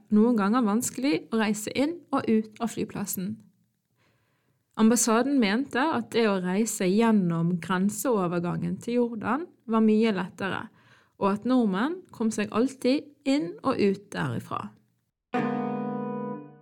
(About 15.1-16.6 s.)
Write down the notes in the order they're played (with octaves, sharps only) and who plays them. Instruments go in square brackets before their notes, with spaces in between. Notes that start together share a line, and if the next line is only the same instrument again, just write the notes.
[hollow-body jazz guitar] D3 G#3 A#3 B3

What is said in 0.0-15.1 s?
noen ganger vanskelig å reise inn og ut av flyplassen. Ambassaden mente at det å reise gjennom grenseovergangen til Jordan var mye lettere, og at nordmenn kom seg alltid inn og ut derifra.